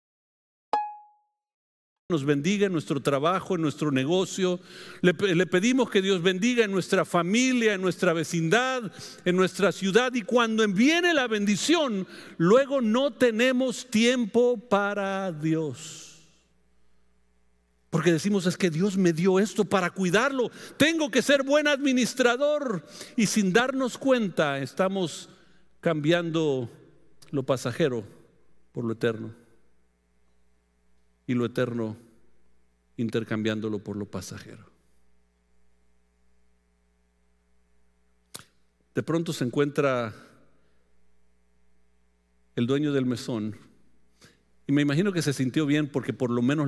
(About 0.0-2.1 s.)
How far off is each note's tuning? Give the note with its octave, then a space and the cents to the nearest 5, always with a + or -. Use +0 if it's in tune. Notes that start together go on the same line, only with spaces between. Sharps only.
G#5 +10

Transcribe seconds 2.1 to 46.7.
nos bendiga en nuestro trabajo, en nuestro negocio. Le, le, pedimos que Dios bendiga en nuestra familia, en nuestra vecindad, en nuestra ciudad. Y cuando viene la bendición, luego no tenemos tiempo para Dios. Porque decimos es que Dios me dio esto para cuidarlo. Tengo que ser buen administrador. Y sin darnos cuenta estamos cambiando lo pasajero por lo eterno. Y lo eterno intercambiándolo por lo pasajero. De pronto se encuentra el dueño del mesón y me imagino que se sintió bien porque por lo menos